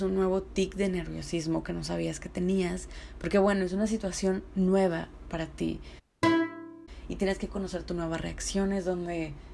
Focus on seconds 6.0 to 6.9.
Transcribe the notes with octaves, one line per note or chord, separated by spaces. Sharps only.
E4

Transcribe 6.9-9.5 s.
y tienes que conocer tus nuevas reacciones, donde